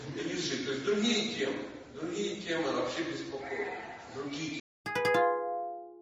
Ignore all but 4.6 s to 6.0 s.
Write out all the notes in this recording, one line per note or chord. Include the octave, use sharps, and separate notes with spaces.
G#4
B4
G#4
F4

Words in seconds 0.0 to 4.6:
и лежит. То есть другие темы, другие темы вообще беспокоят. Другие